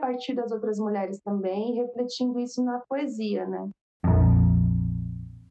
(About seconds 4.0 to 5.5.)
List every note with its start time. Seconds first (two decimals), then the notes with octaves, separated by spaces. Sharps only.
4.04 A#1 F2